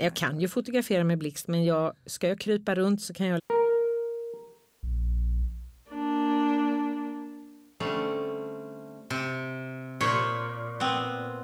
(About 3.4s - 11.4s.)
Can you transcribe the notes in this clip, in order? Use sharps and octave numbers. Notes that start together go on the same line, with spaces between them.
A#4
A#1
A#3 D4
D3 G3 A3 C4 C#4
C3
A#2 C5 C#5
B3 C4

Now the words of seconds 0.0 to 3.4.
Jag kan ju fotografera med blixt men jag, ska jag krypa runt så kan jag